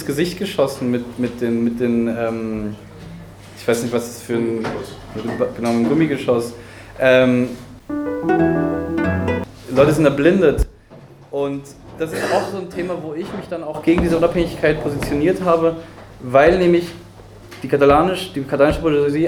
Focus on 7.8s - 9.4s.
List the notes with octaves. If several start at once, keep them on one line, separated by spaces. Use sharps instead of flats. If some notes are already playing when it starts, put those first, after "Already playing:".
D4
B4
E3
F#4
E2 E4
D4
B4
E3
D4
F#2 E4
B3
B4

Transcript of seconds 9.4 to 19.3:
Leute sind erblindet. Und das ist auch so ein Thema, wo ich mich dann auch gegen diese Unabhängigkeit positioniert habe, weil nämlich die, katalanisch, die katalanische Polizei